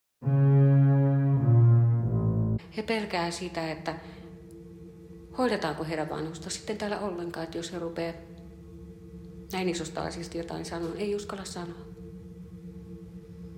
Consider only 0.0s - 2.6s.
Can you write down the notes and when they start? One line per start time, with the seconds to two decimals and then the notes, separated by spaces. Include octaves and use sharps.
0.24 C#3
1.40 A#2
2.00 A1